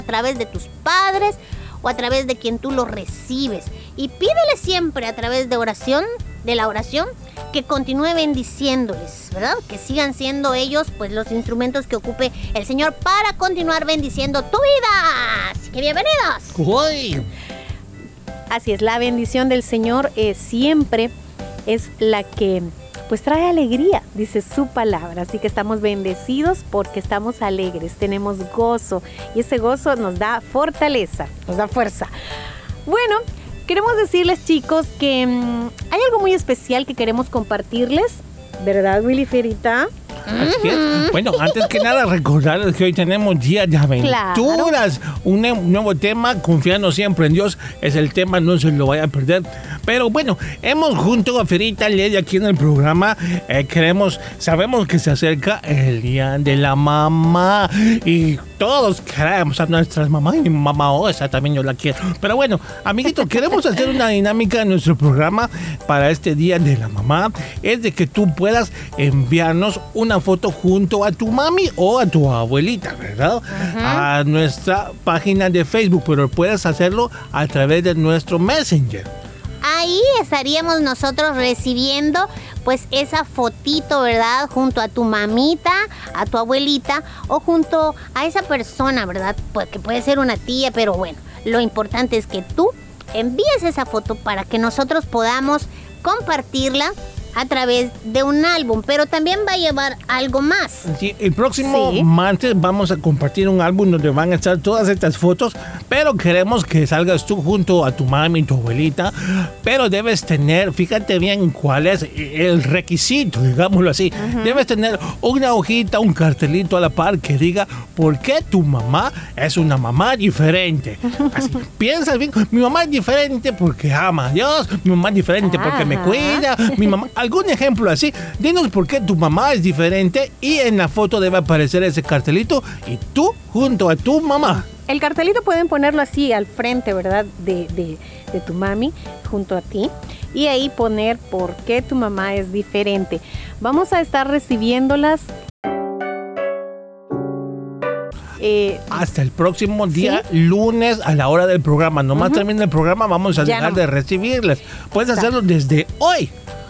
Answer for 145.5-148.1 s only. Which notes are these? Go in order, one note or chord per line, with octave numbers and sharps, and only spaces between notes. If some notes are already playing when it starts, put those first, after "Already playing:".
G3 C#4 G4 E5 G5
D5 F#5
C#5 E5
C#3 G3 C#4 F#4 A4
B4 D5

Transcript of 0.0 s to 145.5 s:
través de tus padres o a través de quien tú lo recibes. Y pídele siempre a través de oración, de la oración, que continúe bendiciéndoles, ¿verdad? Que sigan siendo ellos pues los instrumentos que ocupe el Señor para continuar bendiciendo tu vida. Así que bienvenidos. Uy, Así es, la bendición del Señor eh, siempre es la que pues trae alegría, dice su palabra. Así que estamos bendecidos porque estamos alegres, tenemos gozo y ese gozo nos da fortaleza, nos da fuerza. Bueno, queremos decirles chicos que mm, hay algo muy especial que queremos compartirles, ¿verdad Willy Ferita? Así es. Bueno, antes que nada, recordarles que hoy tenemos días de aventuras. Un, ne- un nuevo tema, confiando siempre en Dios, es el tema, no se lo vaya a perder. Pero bueno, hemos junto a Ferita Lady aquí en el programa, eh, queremos, sabemos que se acerca el día de la mamá y todos queremos a nuestras mamás y mi mamá Osa también yo la quiero. Pero bueno, amiguitos, queremos hacer una dinámica en nuestro programa para este día de la mamá. Es de que tú puedas enviarnos una foto junto a tu mami o a tu abuelita, ¿verdad? A nuestra página de Facebook, pero puedes hacerlo a través de nuestro Messenger. Ahí estaríamos nosotros recibiendo pues esa fotito, ¿verdad? Junto a tu mamita, a tu abuelita o junto a esa persona, ¿verdad? Pues que puede ser una tía, pero bueno, lo importante es que tú envíes esa foto para que nosotros podamos compartirla a través de un álbum, pero también va a llevar algo más. Sí, el próximo Sí. martes vamos a compartir un álbum donde van a estar todas estas fotos, pero queremos que salgas tú junto a tu mami y tu abuelita, pero debes tener, fíjate bien cuál es el requisito, digámoslo así, debes tener una hojita, un cartelito a la par que diga por qué tu mamá es una mamá diferente. Así, piensas bien, mi mamá es diferente porque ama a Dios, mi mamá es diferente porque me cuida, mi mamá, algún ejemplo así. Dinos por qué tu mamá es diferente y en la foto debe aparecer ese cartelito y tú junto a tu mamá. El cartelito pueden ponerlo así al frente, ¿verdad? De, de- de tu mami junto a ti. Y ahí poner por qué tu mamá es diferente. Vamos a estar recibiéndolas.